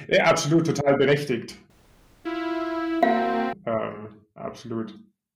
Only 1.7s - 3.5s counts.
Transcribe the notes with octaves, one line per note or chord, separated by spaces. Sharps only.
E4 F4
A#3 C4 F#4 F5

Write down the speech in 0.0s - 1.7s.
Ja, absolut, total berechtigt.